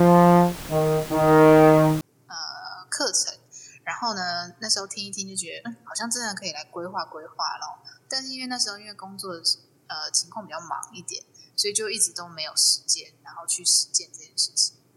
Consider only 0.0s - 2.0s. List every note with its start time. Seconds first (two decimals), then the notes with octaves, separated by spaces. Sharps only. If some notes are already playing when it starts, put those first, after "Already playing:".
Already playing: F3
0.70 D#3
1.11 D#3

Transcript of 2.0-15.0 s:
呃课程。然后呢，那时候听一听就觉得，嗯，好像真的可以来规划规划咯。但是因为那时候因为工作的呃情况比较忙一点，所以就一直都没有时间，然后去实践这件事情。